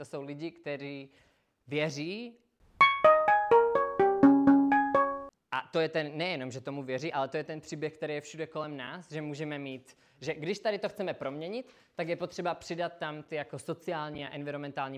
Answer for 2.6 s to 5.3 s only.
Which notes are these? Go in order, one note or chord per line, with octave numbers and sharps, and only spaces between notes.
C#6
D#5
G#5
A#4
C#5
G4
C#4
C#4
G#5
C#5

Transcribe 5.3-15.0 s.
a to je ten, nejenom, že tomu věří, ale to je ten příběh, který je všude kolem nás, že můžeme mít, že když tady to chceme proměnit, tak je potřeba přidat tam ty jako sociální a environmentální